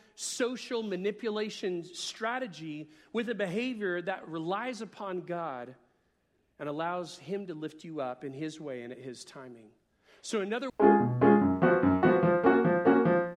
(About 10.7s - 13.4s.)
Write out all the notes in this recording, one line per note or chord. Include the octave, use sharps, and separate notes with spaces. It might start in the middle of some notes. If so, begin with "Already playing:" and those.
G#3 C#4 F4 G#4
B2
G#3 C#4 F4 G#4
F#2
F3 B3 F#4
F#2
F3 B3 F#4
F3
A#3 C#4 F#4
F3
A#3 C#4 F#4
F3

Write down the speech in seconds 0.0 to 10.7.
social manipulation strategy with a behavior that relies upon God and allows Him to lift you up in His way and at His timing. So, another